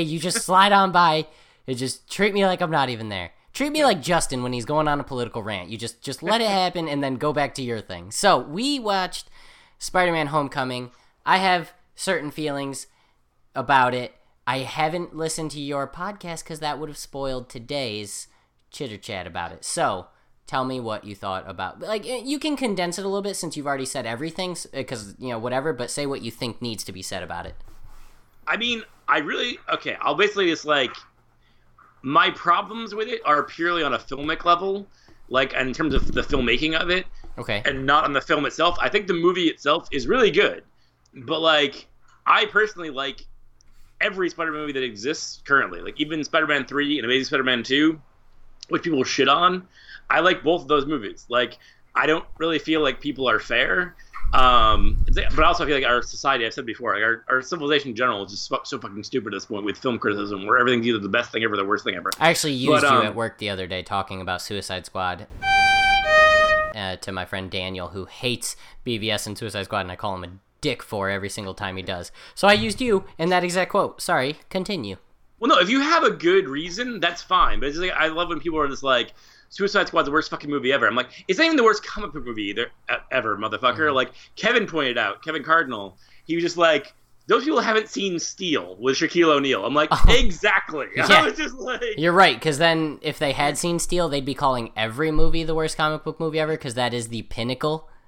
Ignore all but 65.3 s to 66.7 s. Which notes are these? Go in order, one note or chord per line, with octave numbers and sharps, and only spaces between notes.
G5
D#5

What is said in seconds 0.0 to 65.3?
You just slide on by and just treat me like I'm not even there. Treat me like Justin when he's going on a political rant. You just just let it happen and then go back to your thing. So, we watched Spider-Man Homecoming. I have certain feelings about it. I haven't listened to your podcast cuz that would have spoiled today's chitter chat about it. So, tell me what you thought about like eh, you can condense it a little bit since you've already said everything because you know whatever but say what you think needs to be said about it I mean, I really okay. I'll basically just like my problems with it are purely on a filmic level, like in terms of the filmmaking of it, okay and not on the film itself. I think the movie itself is really good, but like I personally like every Spider-Man movie that exists currently. Like even Spider-Man Three and Amazing Spider-Man Two, which people shit on. I like both of those movies. Like I don't really feel like people are fair. Um, but also I also feel like our society, I've said before, like our, our civilization in general is just so, so fucking stupid at this point with film criticism, where everything's either the best thing ever or the worst thing ever. i actually used But, you um, at work the other day talking about suicide squad